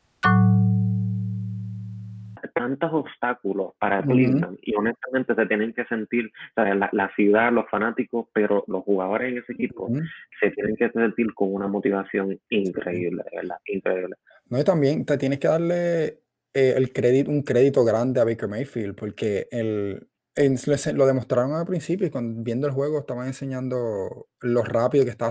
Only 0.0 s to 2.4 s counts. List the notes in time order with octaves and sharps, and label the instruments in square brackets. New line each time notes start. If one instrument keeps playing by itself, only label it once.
[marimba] A2 F#3 D6 F#6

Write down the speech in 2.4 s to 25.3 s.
tantos obstáculos para Cleveland y honestamente se tienen que sentir, o sea, la, la, ciudad, los fanáticos, pero los jugadores en ese equipo se tienen que sentir con una motivación increíble, ¿verdad? Increíble. No, y también te tienes que darle eh, el crédito, un crédito grande a Baker Mayfield, porque el, lo demostraron al principio y cuando, viendo el juego estaban enseñando lo rápido que estaba